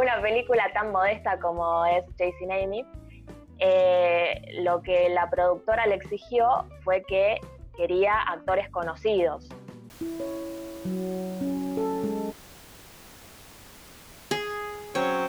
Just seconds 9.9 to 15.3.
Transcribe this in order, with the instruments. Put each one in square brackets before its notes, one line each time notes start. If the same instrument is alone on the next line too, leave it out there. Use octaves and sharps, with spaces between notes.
[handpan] E4
C#5
F#3
C#4
A4
G#3
[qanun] G#4
[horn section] F#3 C4 C#4 [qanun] C#5